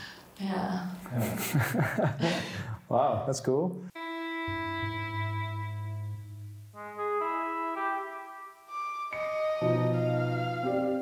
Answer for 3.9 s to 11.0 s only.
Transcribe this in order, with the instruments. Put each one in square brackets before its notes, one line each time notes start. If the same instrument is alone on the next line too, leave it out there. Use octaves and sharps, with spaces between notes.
[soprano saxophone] E4
[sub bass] G2
G#2
[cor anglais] G#3
G#4
E4
G4
[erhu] D6
[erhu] D#5 [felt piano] C#7
[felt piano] B2 F3 D#4
[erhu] F5
[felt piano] C4 G4 D5